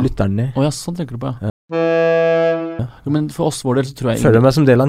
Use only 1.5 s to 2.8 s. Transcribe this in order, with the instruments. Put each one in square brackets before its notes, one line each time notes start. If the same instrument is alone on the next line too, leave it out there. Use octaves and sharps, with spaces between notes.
[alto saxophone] E3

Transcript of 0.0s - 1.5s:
Lytteren ned. Ja, sånn tenker du på, ja.